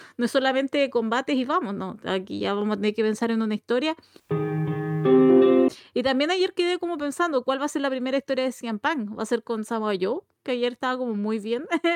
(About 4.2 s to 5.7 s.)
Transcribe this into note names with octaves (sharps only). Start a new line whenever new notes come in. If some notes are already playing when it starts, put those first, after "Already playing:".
D#3 G#4
D#3
C4 G4
F4
C4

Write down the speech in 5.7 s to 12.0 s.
Y también ayer quedé como pensando, ¿cuál va a ser la primera historia de Cian Pan? ¿Va a ser con Samoa Joe? Que ayer estaba como muy bien